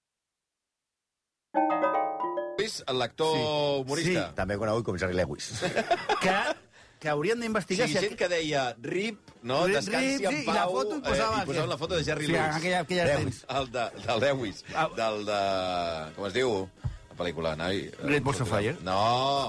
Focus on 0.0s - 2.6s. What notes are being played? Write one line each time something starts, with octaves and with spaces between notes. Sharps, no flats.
D#4 E4 C#5 D#5 G5 A5
D5 F5 F#5 A#5 C6 D#6
F#4 C#5 D5 A#5 B5 D#6
G#4 A4 D#5 F5 G5 C6
F4 B5
D5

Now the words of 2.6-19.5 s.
Lewis, l'actor Sí. humorista. També conegut com Jerry Lewis. Que, que haurien Sí, d'investigar... gent que deia RIP, no? Rip, Descansi rip, en sí, i pau. la foto hi posava eh, i posaven aquest. la foto de Jerry sí, Lewis. aquella, aquella Lewis. El de, del Lewis. Ah. Del de... Com es diu? La pel·lícula, noi. Great Balls of Fire. No,